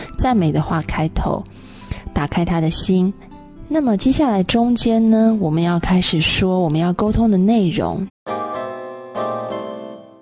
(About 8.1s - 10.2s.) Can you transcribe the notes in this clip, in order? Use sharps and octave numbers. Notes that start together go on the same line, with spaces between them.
G#2 A#3 D#4 G4 G#4 D6
B2 C4 E5
A#2 G#3 A3 C4 D#4 G4
C2 A3 C6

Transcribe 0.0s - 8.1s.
赞美的话开头，打开他的心。那么接下来中间呢，我们要开始说我们要沟通的内容。